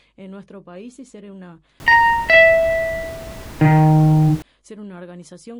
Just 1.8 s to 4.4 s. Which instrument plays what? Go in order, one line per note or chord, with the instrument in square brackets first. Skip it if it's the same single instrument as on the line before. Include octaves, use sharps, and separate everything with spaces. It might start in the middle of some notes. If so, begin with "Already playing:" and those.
[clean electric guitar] A#5
E5
D#3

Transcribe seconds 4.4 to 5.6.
ser una organización